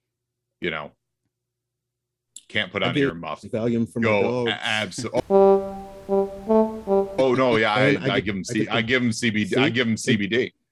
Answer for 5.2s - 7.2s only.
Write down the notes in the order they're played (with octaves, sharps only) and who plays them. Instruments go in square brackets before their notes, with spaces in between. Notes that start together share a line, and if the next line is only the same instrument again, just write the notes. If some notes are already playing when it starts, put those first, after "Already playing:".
[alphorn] G3
G3
A3
G3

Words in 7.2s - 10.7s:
Oh no, yeah, I, I, I give them get- I C, get the- I give them CBD. See? I give him CBD.